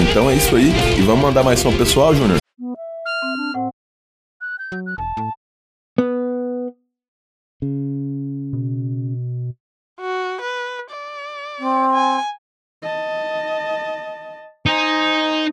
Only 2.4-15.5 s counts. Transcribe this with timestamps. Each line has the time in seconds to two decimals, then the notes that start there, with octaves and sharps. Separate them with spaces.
2.59 B3
2.77 E5
3.05 F6
3.22 C4
3.37 D4
3.54 A2 C4 F#5
4.41 F#6
4.59 G6
4.72 F#3
4.86 F#6
4.98 E1 A5
5.17 A2
5.98 B3
7.62 C#3
8.53 B2
10.00 F#4
10.41 B4
10.92 D5
11.59 C4
11.92 G#5
12.82 D#5 A5
14.66 D#4 C5 G#5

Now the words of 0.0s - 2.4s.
Então é isso aí. E vamos mandar mais som pessoal, Júnior?